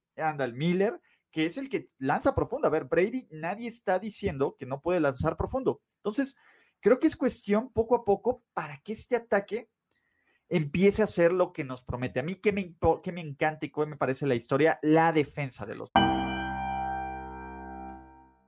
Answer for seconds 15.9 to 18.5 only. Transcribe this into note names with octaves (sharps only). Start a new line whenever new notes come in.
C2 G5 F#7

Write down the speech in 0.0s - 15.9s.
Anda, el Miller, que es el que lanza profundo. A ver, Brady, nadie está diciendo que no puede lanzar profundo. Entonces, creo que es cuestión poco a poco para que este ataque empiece a ser lo que nos promete. A mí que me, que me encanta y que me parece la historia, la defensa de los